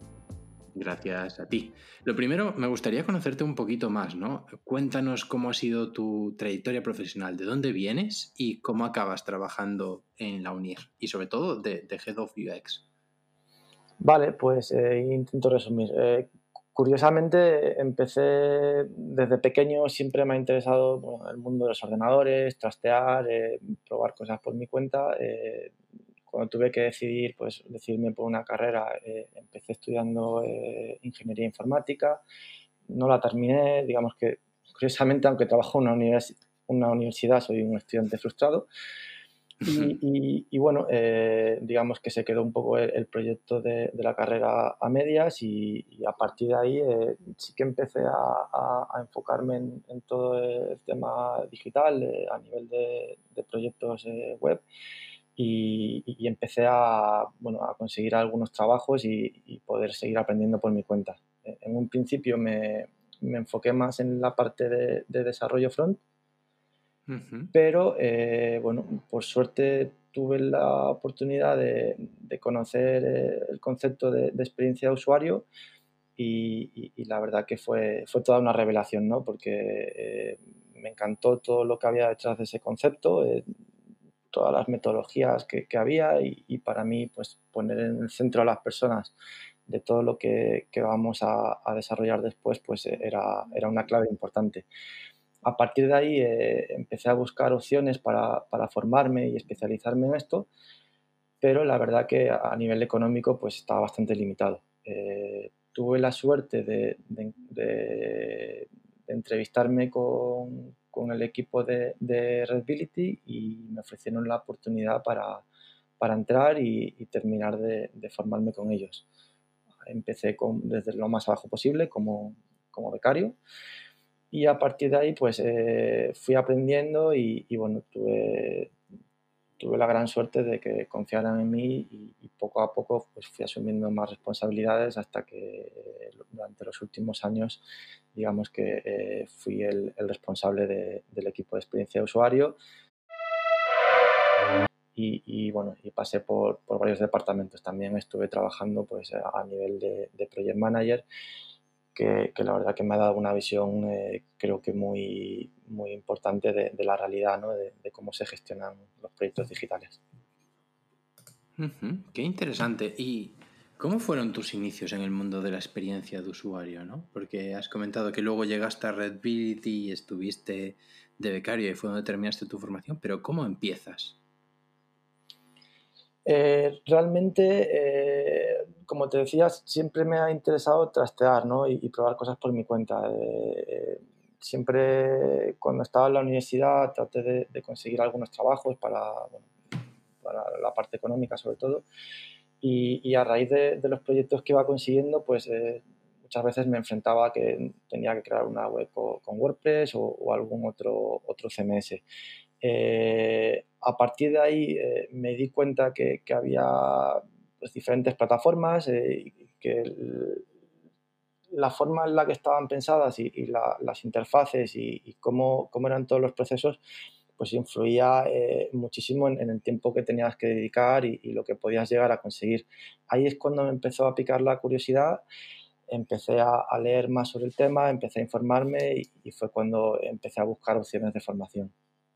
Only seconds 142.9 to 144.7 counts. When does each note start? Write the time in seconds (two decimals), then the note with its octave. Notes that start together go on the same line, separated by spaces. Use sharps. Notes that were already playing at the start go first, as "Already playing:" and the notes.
143.09 E5
143.64 B4 C5 D5 D#5 F5 F#5
143.99 D5
144.36 G#2 D4